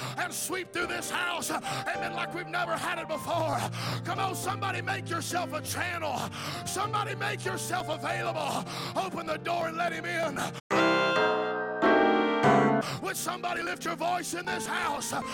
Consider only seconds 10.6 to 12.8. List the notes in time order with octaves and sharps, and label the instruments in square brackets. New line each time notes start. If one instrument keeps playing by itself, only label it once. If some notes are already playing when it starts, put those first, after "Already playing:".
[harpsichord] C2 E3 [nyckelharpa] C5 F5
[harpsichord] B1 [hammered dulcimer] D#4
[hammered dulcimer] A3 C4 G4 [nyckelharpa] D4 A#4 [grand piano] D#4 F#4
[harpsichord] C#2 G3 [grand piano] C#3 F5 F#5 [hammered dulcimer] A3 B3